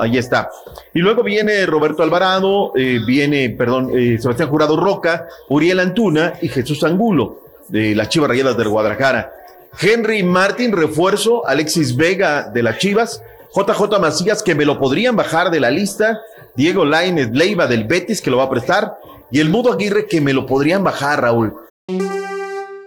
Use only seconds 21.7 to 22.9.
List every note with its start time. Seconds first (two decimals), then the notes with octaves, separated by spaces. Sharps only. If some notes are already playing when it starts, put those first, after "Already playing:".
21.89 F#3
22.00 G4
22.10 G4